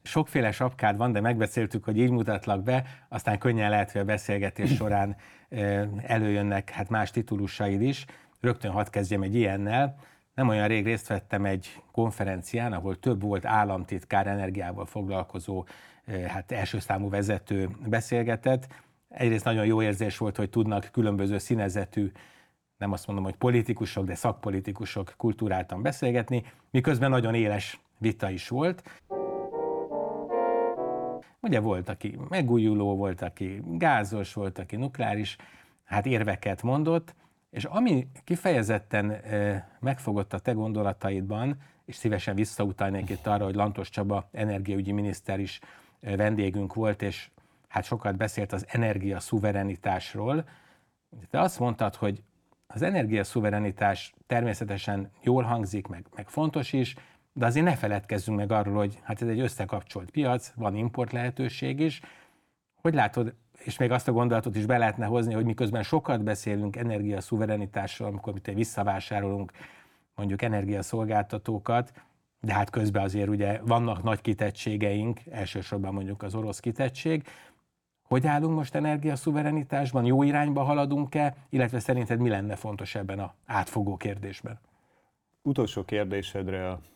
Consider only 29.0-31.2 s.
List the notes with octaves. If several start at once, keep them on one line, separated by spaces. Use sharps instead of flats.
A1 G2 A#2 F#3 G4
A1 G2 E3 G4 A#4
D3 G#3 A#3 D4
A3 A#3 C4 C#4 F4 A#4
B1 B2 D3 B3 E4 F#4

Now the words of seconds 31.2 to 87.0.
Ugye volt, aki megújuló, volt, aki gázos, volt, aki nukleáris, hát érveket mondott, és ami kifejezetten megfogott a te gondolataidban, és szívesen visszautalnék itt arra, hogy Lantos Csaba energiaügyi miniszter is vendégünk volt, és hát sokat beszélt az energia szuverenitásról. Te azt mondtad, hogy az energia szuverenitás természetesen jól hangzik, meg, meg fontos is, de azért ne feledkezzünk meg arról, hogy hát ez egy összekapcsolt piac, van import lehetőség is. Hogy látod, és még azt a gondolatot is be lehetne hozni, hogy miközben sokat beszélünk energiaszuverenitásról, amikor mi visszavásárolunk mondjuk energiaszolgáltatókat, de hát közben azért ugye vannak nagy kitettségeink, elsősorban mondjuk az orosz kitettség. Hogy állunk most energiaszuverenitásban? Jó irányba haladunk-e? Illetve szerinted mi lenne fontos ebben a átfogó kérdésben? Utolsó kérdésedre a